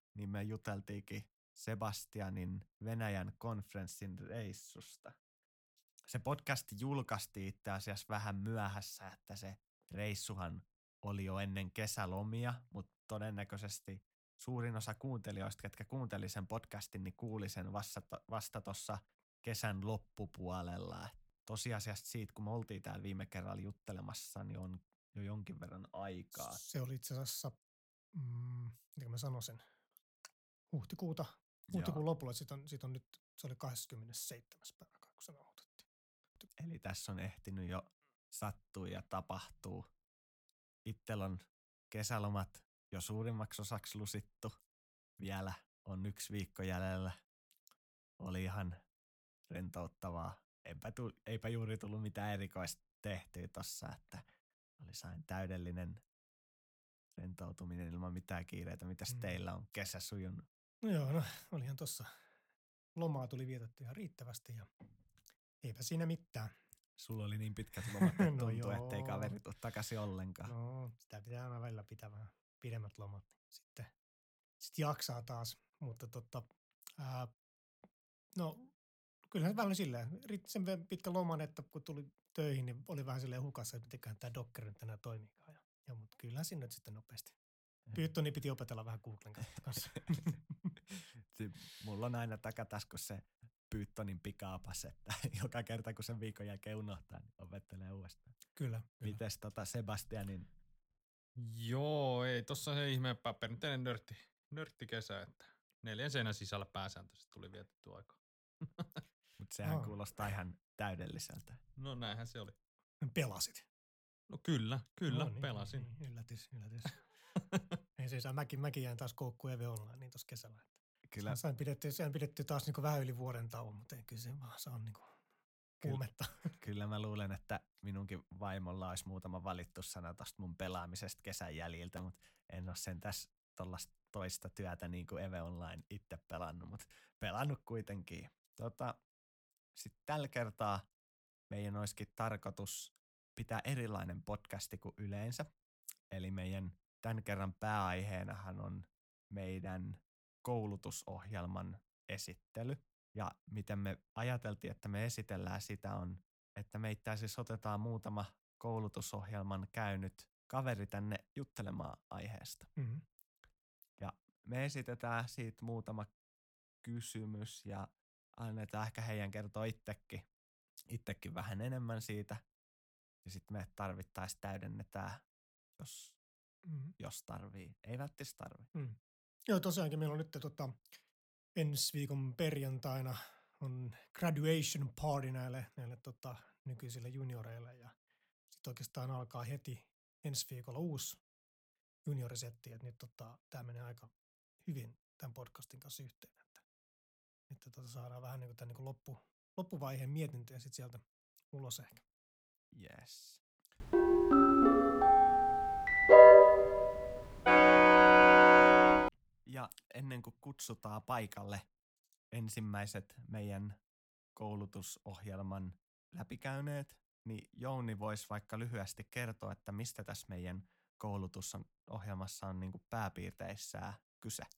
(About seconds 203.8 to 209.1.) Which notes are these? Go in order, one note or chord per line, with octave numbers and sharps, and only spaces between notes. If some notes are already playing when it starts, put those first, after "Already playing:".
F4 G4
C#4 E6
B3 G#4
G5
B6
G4 B4 D5 D#5 B5
F#3 C#4 D#4 B4 F#5